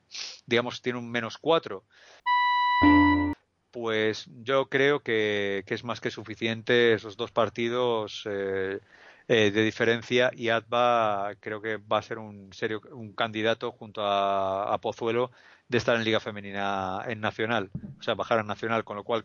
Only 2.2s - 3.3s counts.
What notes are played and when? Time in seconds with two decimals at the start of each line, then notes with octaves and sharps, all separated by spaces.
2.26 B5
2.81 F2 D4 A#5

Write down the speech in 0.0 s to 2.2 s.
digamos, tiene un menos cuatro.